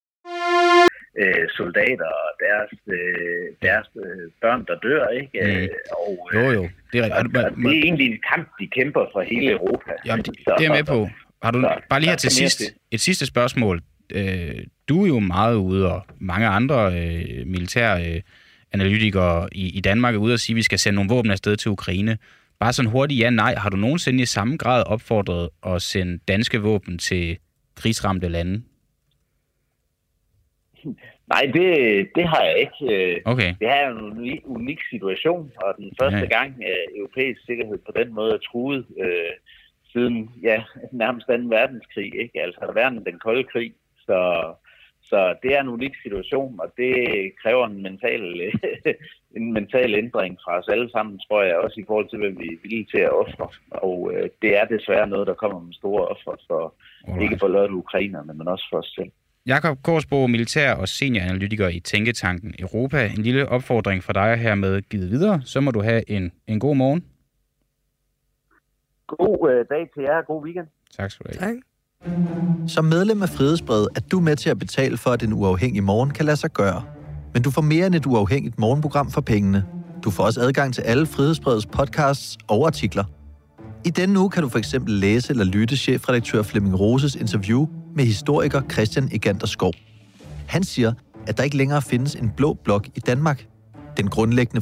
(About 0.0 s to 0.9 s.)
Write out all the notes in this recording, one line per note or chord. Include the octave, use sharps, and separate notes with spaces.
F4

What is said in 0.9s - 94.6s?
øh, soldater og deres, øh, deres øh, børn, der dør, ikke? Mm. Øh, og, øh, jo, jo. Det er, og, og det er egentlig en kamp, de kæmper for hele Europa. Jamen, det, det er jeg med på. Har du, så, bare lige her til sidst, et sidste spørgsmål. Øh, du er jo meget ude, og mange andre øh, militære øh, analytikere i, i Danmark er ude og sige, at vi skal sende nogle våben afsted til Ukraine. Bare sådan hurtigt ja, nej. Har du nogensinde i samme grad opfordret at sende danske våben til krigsramte lande? Nej, det, det har jeg ikke. Okay. Det er en unik, unik situation, og den første ja. gang, at europæisk sikkerhed på den måde er truet øh, siden ja, nærmest 2. verdenskrig, ikke? altså verden den kolde krig. Så, så det er en unik situation, og det kræver en mental, en mental ændring fra os alle sammen, tror jeg, også i forhold til, hvem vi er villige til at ofre. Og øh, det er desværre noget, der kommer med store offer, for Alright. ikke for løjet ukrainerne, men også for os selv. Jakob Korsbo, militær og senioranalytiker i Tænketanken Europa. En lille opfordring fra dig her med givet videre. Så må du have en, en god morgen. God øh, dag til jer. God weekend. Tak skal du have. Tak. Som medlem af Frihedsbrevet er du med til at betale for, at en uafhængig morgen kan lade sig gøre. Men du får mere end et uafhængigt morgenprogram for pengene. Du får også adgang til alle Frihedsbrevets podcasts og artikler. I denne uge kan du for eksempel læse eller lytte chefredaktør Flemming Roses interview med historiker Christian Egander Skov. Han siger, at der ikke længere findes en blå blok i Danmark. Den grundlæggende